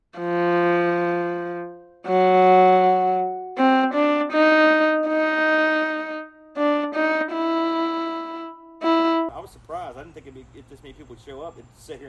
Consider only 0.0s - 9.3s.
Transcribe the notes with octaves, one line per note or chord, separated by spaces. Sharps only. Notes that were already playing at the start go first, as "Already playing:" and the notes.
F3
F#3
C4
D4
D#4
D#4
D4
D#4
E4
E4